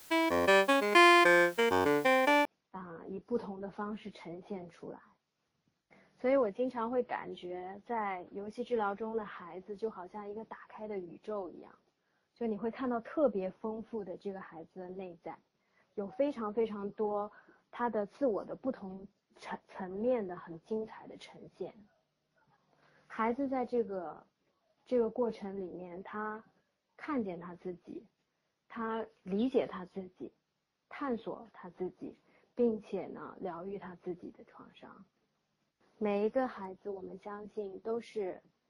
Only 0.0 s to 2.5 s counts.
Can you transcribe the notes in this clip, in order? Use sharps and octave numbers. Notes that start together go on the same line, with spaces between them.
E4
F2
G3
C#4
G#3
F4
F3
A#3
F#2
D3
C4
D4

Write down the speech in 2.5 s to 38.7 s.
啊以不同的方式呈现出来。所以我经常会感觉，在游戏治疗中的孩子就好像一个打开的宇宙一样，就你会看到特别丰富的这个孩子的内在，有非常非常多。他的自我的不同层层面的很精彩的呈现，孩子在这个这个过程里面，他看见他自己，他理解他自己，探索他自己，并且呢，疗愈他自己的创伤。每一个孩子，我们相信都是